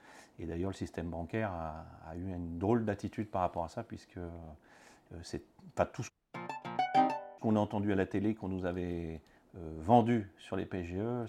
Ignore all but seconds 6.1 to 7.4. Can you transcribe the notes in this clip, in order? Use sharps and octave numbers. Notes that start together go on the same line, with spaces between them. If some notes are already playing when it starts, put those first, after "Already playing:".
A#2 F3
A5
A#2 F3
F#5
E3 G3 C4 D#4 G5
A5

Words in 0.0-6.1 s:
d'ailleurs le système bancaire a, eu une drôle d'attitude par rapport à ça, puisque c'est pas tout ce